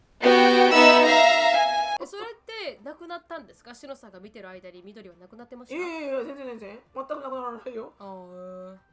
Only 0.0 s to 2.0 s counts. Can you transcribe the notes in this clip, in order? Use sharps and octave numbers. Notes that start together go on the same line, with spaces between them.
B3 F#4 G4 G5
B3 D#4 E5 B5 E6
E5 F5 A#5
G#5